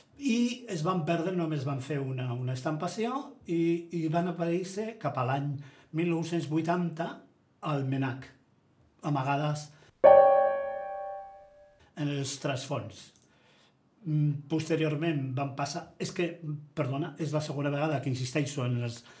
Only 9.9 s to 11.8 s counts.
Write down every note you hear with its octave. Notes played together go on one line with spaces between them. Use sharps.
C#5 D5 G5